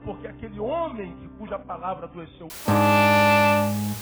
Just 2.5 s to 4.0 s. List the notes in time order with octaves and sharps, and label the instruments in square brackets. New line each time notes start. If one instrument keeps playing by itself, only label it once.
[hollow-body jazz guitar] G#2 [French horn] D4